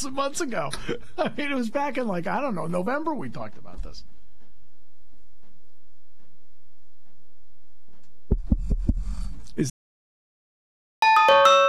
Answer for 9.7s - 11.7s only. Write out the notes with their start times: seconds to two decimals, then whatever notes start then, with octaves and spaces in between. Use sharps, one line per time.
11.02 A5
11.16 D#6
11.29 C#5
11.45 E6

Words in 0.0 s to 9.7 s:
and months ago. I mean, it was back in like I don't know November. We talked about this. Is